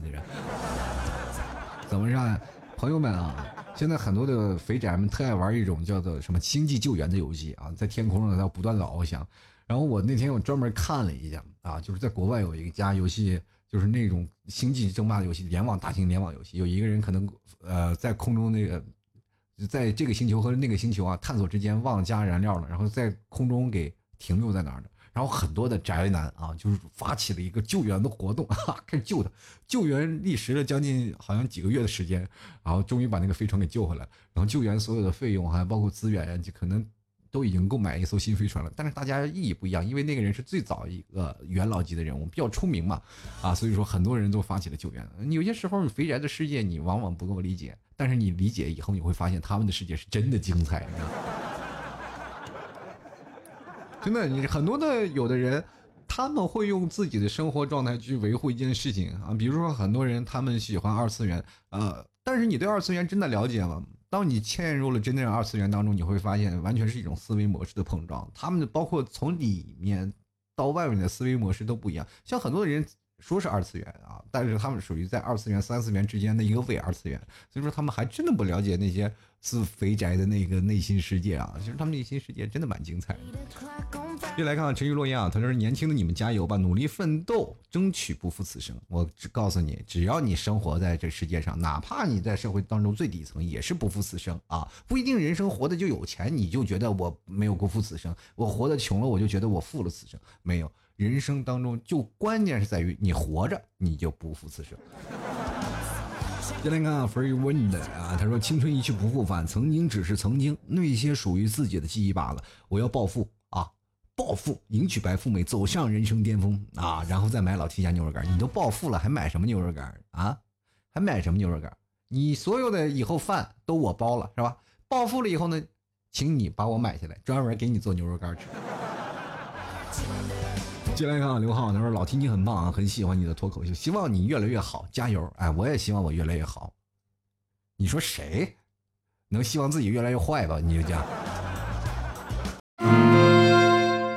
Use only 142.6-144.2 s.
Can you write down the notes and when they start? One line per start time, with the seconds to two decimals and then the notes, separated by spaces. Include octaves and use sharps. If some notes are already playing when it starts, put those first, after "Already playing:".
142.82 A2 D#3 A#3 F4
143.16 C5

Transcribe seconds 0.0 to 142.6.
这是怎么着？朋友们啊，现在很多的肥宅们特爱玩一种叫做什么星际救援的游戏啊，在天空上要不断的翱翔。然后我那天我专门看了一下啊，就是在国外有一家游戏，就是那种星际争霸的游戏，联网大型联网游戏，有一个人可能呃在空中那个。在这个星球和那个星球啊，探索之间忘加燃料了，然后在空中给停留在那儿的。然后很多的宅男啊，就是发起了一个救援的活动，开始救他。救援历时了将近好像几个月的时间，然后终于把那个飞船给救回来。然后救援所有的费用还包括资源，就可能。都已经购买一艘新飞船了，但是大家意义不一样，因为那个人是最早一个元老级的人物，比较出名嘛，啊，所以说很多人都发起了救援。有些时候肥宅的世界你往往不够理解，但是你理解以后，你会发现他们的世界是真的精彩。真的，你很多的有的人，他们会用自己的生活状态去维护一件事情啊，比如说很多人他们喜欢二次元，呃，但是你对二次元真的了解吗？当你嵌入了真正二次元当中，你会发现完全是一种思维模式的碰撞。他们的包括从里面到外面的思维模式都不一样。像很多人说是二次元啊，但是他们属于在二次元、三次元之间的一个伪二次元，所以说他们还真的不了解那些是肥宅的那个内心世界啊。其实他们内心世界真的蛮精彩的。接来看看沉鱼落雁啊，他说：“年轻的你们加油吧，努力奋斗，争取不负此生。我只告诉你，只要你生活在这世界上，哪怕你在社会当中最底层，也是不负此生啊！不一定人生活的就有钱，你就觉得我没有辜负此生；我活的穷了，我就觉得我负了此生。没有，人生当中就关键是在于你活着，你就不负此生。” 再来看 Free Wind 啊，他说：“青春一去不复返，曾经只是曾经，那些属于自己的记忆罢了。我要暴富啊，暴富，迎娶白富美，走向人生巅峰啊，然后再买老 T 家牛肉干。你都暴富了，还买什么牛肉干啊？还买什么牛肉干？你所有的以后饭都我包了，是吧？暴富了以后呢，请你把我买下来，专门给你做牛肉干吃。” 进来看啊刘浩，他说：“老 T 你很棒啊，很喜欢你的脱口秀，希望你越来越好，加油！哎，我也希望我越来越好。你说谁能希望自己越来越坏吧？你就这样。